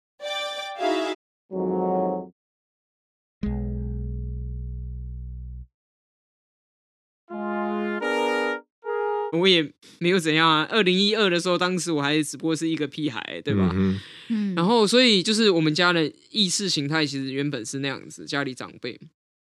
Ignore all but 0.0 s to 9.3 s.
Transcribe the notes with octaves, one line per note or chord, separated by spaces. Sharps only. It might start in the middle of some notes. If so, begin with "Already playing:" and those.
D5 G5 D6
D#4 E4 F#4 G#4 E5 F5
F2 G#2 D#3 F#3
B1 G#3
G#3 F4
B3 D4 G#4 A#4
G#4 A#4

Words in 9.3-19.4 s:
我也没有怎样啊。二零一二的时候，当时我还只不过是一个屁孩，对吧？嗯。然后，所以就是我们家的意识形态其实原本是那样子，家里长辈。